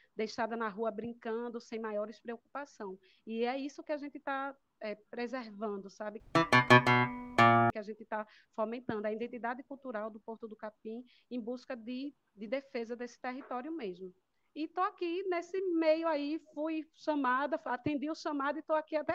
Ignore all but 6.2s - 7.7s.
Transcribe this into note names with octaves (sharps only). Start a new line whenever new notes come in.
E3
B2
B2
B2
A#2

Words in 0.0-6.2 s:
deixadas na rua brincando sem maiores preocupação. E é isso que a gente está é, preservando, sabe?